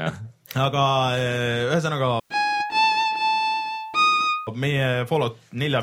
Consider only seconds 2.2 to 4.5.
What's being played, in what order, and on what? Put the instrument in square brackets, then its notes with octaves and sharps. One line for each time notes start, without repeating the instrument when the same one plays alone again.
[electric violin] G#5
A5
A5
D#6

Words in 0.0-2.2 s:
jah aga eh, ühesõnaga